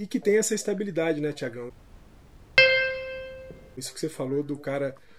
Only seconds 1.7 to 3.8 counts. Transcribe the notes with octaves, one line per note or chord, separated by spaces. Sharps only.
C5